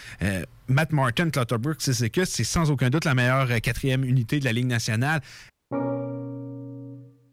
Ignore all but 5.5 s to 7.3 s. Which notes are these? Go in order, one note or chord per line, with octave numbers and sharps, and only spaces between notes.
B2 C#4 A#4 D6